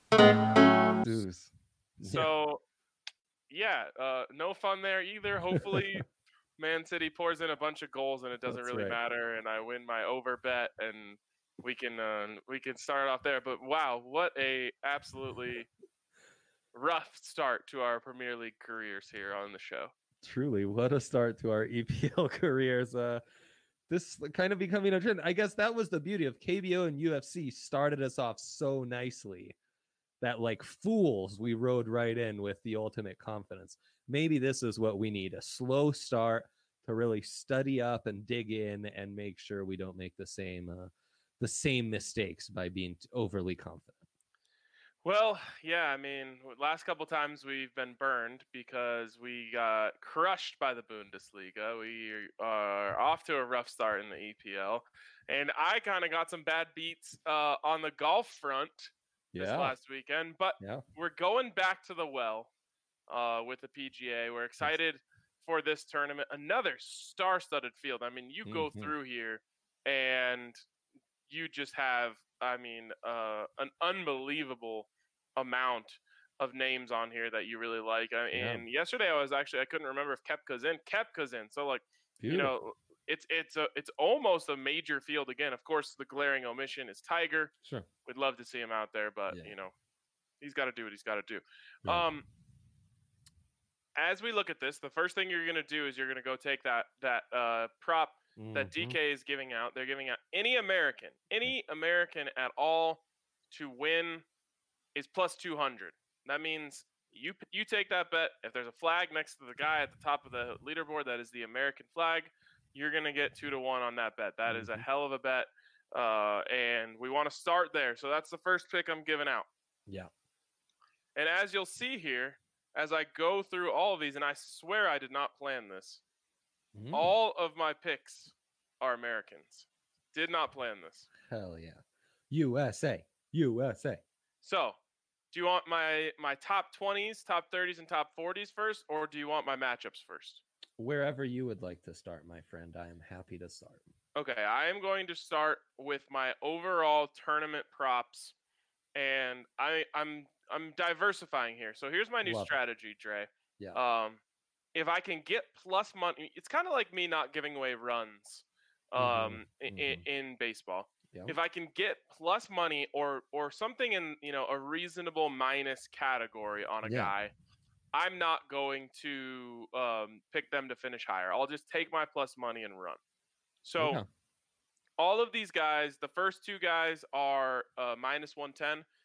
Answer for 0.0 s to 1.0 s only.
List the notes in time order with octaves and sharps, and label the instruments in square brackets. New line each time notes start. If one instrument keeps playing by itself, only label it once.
[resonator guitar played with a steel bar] A3
[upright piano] A2 [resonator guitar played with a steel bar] G#3 B3
[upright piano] F#3 [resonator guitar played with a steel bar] A3 C#4